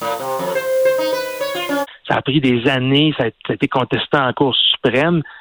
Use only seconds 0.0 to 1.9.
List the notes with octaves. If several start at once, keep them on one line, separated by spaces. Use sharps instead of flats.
A2
C3
F2
C5
C5
D#4
B4
C#5
F4
C#4